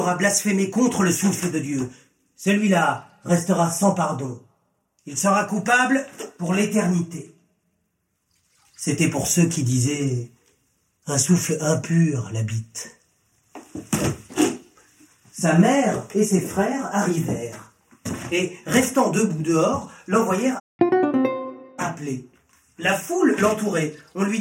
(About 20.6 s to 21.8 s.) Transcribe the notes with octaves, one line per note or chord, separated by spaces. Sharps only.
F4
F#4
D4
C4
C5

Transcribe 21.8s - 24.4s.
appeler. La foule l'entourait. On lui